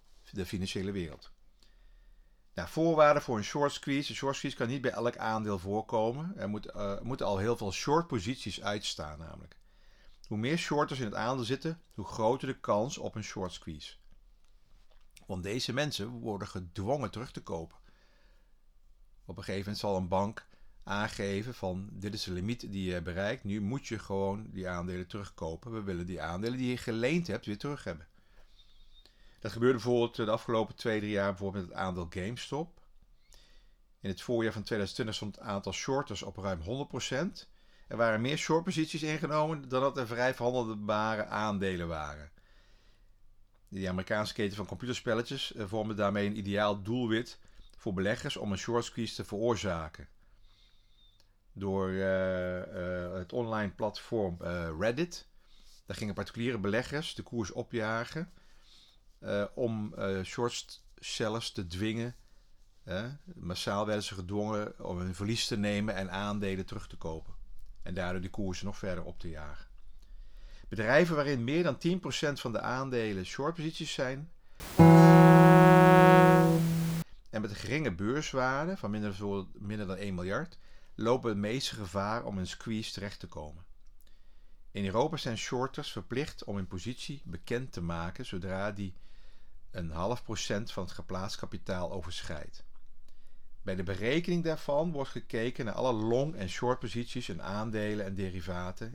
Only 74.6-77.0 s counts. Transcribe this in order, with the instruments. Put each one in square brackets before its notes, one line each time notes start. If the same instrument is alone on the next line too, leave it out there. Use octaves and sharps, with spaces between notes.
[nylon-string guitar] E3 [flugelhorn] F#3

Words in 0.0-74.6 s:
de financiële wereld. Nou, voorwaarden voor een short squeeze. Een short squeeze kan niet bij elk aandeel voorkomen. Er, moet, uh, moeten al heel veel short posities uitstaan namelijk. Hoe meer shorters in het aandeel zitten, hoe groter de kans op een short squeeze. Want deze mensen worden gedwongen terug te kopen. Op een gegeven moment zal een bank aangeven van dit is de limiet die je bereikt. Nu moet je gewoon die aandelen terugkopen. We willen die aandelen die je geleend hebt weer terug hebben. Dat gebeurde bijvoorbeeld de afgelopen twee, drie jaar bijvoorbeeld met het aandeel GameStop. In het voorjaar van 2020 stond het aantal shorters op ruim 100%. Er waren meer shortposities ingenomen dan dat er vrij verhandelbare aandelen waren. De Amerikaanse keten van computerspelletjes eh, vormde daarmee een ideaal doelwit voor beleggers om een short squeeze te veroorzaken. Door uh, uh, het online platform Reddit. Daar gingen particuliere beleggers de koers opjagen om short sellers te dwingen. massaal werden ze gedwongen om hun verlies te nemen en aandelen terug te kopen. En daardoor de koersen nog verder op te jagen. Bedrijven waarin meer dan 10% van de aandelen shortposities zijn,